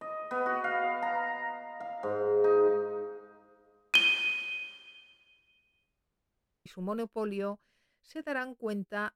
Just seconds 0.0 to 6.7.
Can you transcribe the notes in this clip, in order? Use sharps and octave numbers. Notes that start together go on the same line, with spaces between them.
D#5
B3
F#4
F5
A#5
F5
G#2
D#4
D#7 G7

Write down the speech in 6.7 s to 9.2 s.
su monopolio, se darán cuenta